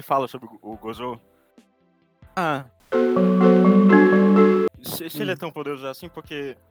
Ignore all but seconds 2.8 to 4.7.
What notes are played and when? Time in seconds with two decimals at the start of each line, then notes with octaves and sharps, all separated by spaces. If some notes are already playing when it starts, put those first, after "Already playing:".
2.92 B3 F#4 A4 C5
3.16 F#3
3.41 B3 F#4 A4 C5
3.65 G3
3.89 D4 F#4 A4
4.13 G3
4.36 D4 F#4 A4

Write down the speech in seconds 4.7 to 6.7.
se, se ele é tão poderoso assim, por que